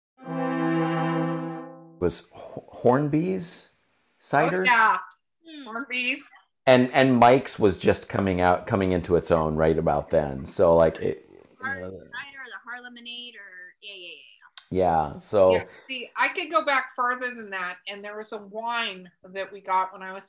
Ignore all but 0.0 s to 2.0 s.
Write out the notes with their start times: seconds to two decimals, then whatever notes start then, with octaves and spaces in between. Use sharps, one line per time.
0.23 E3 C4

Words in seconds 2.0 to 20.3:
was Ho- Hornsby's cider. Oh, yeah, Hmm. Hornsby's. And and Mike's was just coming out, coming into its own right about then. So like it, Har- cider, the Harlemonade, or yeah, yeah, yeah. yeah. So Yeah. See, I could go back further than that, and there was a wine that we got when I was